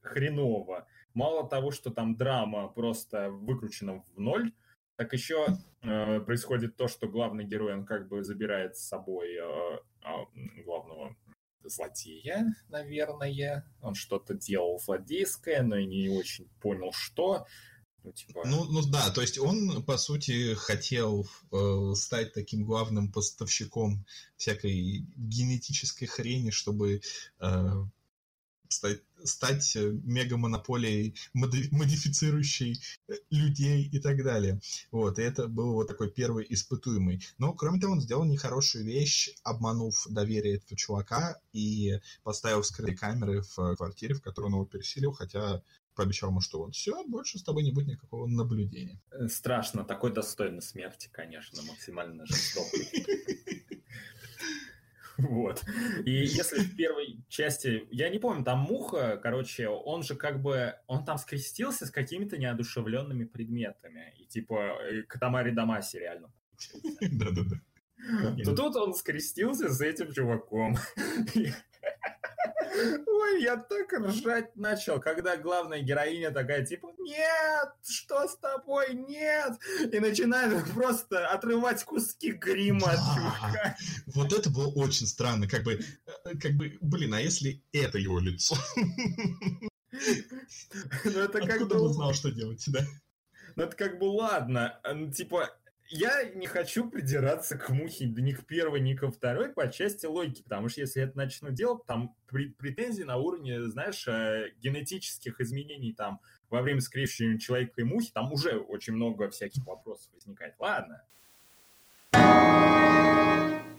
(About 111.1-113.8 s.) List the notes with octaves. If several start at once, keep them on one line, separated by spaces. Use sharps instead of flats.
A1 F2 A#2 G3 B3 D#4 G#4 C#6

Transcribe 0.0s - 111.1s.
хреново. Мало того, что там драма просто выкручена в ноль, так еще э, происходит то, что главный герой, он как бы забирает с собой э, э, главного злодея, наверное. Он что-то делал злодейское, но и не очень понял, что. Ну, типа... ну, ну да, то есть он, по сути, хотел э, стать таким главным поставщиком всякой генетической хрени, чтобы э, стать, стать э, мегамонополией, модифицирующей э, людей и так далее. Вот, и это был вот такой первый испытуемый. Но, кроме того, он сделал нехорошую вещь, обманув доверие этого чувака и поставил скрытые камеры в квартире, в которую он его переселил, хотя пообещал ему, что вот все, больше с тобой не будет никакого наблюдения. Э, страшно, такой достойный смерти, конечно, максимально жестокий. Вот. И если в первой части, я не помню, там Муха, короче, он же как бы, он там скрестился с какими-то неодушевленными предметами. И типа Катамари Дамаси реально. Да-да-да. То тут он скрестился с этим чуваком. Ой, я так ржать начал, когда главная героиня такая, типа, нет, что с тобой, нет, и начинает просто отрывать куски грима да, от чувака. Вот это было очень странно, как бы, э, как бы, блин, а если это его лицо? Ну, это как бы... он знал, что делать, да? Ну, это как бы ладно, ну, типа, я не хочу придираться к мухе ни к первой, ни ко второй по части логики, потому что если это начну делать, там претензии на уровне, знаешь, э, генетических изменений там во время скрещивания человека и мухи, там уже очень много всяких вопросов возникает. Ладно,